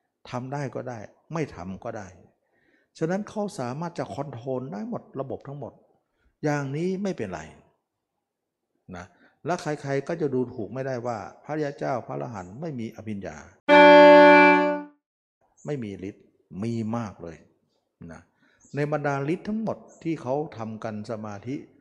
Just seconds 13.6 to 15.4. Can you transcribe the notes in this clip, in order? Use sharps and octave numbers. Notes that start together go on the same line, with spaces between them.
F#3 D4